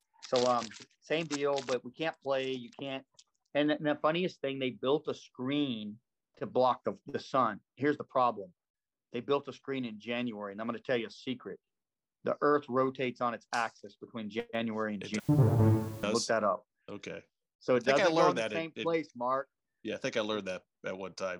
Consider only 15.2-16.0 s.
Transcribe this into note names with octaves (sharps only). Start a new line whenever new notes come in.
D3
C3
A2
A#2
A2